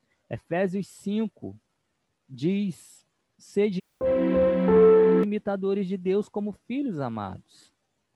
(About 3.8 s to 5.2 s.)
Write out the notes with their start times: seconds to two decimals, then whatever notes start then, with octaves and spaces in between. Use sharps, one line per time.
4.00 F#3 C4 E4 C5
4.34 C5
4.68 A4